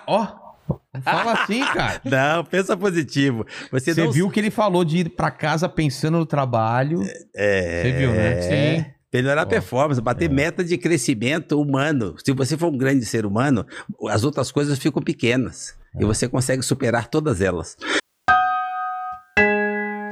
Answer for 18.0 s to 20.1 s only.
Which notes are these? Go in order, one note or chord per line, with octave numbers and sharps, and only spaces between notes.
F#5 D#6 G6
G#3 G#6 B6 E7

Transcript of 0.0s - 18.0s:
ó. Não fala assim, cara. Não, pensa positivo. Você, Você não viu que ele falou de ir pra casa pensando no trabalho. É, Você viu, né? Sim. Melhorar a performance, bater é. meta de crescimento humano. Se você for um grande ser humano, as outras coisas ficam pequenas. É. E você consegue superar todas elas.